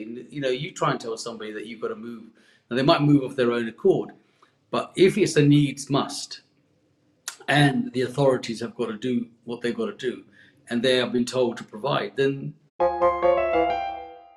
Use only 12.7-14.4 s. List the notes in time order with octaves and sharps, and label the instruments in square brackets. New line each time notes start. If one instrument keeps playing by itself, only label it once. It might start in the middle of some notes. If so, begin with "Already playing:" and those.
[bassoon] F3 [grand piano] G#5
[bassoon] F3 [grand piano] C6
[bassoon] F3 [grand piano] C#5
[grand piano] E5
[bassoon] E3 [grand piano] F5
[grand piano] G5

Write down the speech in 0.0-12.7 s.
And, you know, you try and tell somebody that you've got to move, and they might move of their own accord. But if it's a needs must, and the authorities have got to do what they've got to do, and they have been told to provide, then